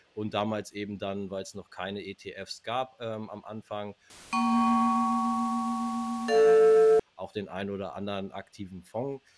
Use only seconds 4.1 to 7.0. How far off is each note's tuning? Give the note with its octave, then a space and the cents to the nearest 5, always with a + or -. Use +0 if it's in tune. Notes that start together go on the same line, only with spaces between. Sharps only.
A#3 +0 G5 -45 C#6 +15
A4 +0 D5 +0 F5 +0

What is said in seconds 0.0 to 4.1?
und damals eben dann, weil es noch keine ETFs gab ähm, am Anfang,